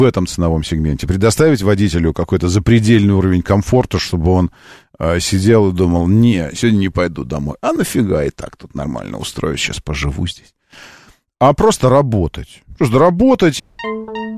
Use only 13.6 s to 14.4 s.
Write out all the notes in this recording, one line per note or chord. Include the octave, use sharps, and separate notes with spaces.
A#5
A3 C6
A3
A#5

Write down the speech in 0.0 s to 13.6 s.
этом ценовом сегменте, предоставить водителю какой-то запредельный уровень комфорта, чтобы он э, сидел и думал, не, сегодня не пойду домой. А нафига и так тут нормально устроюсь, сейчас поживу здесь. А просто работать. Работать,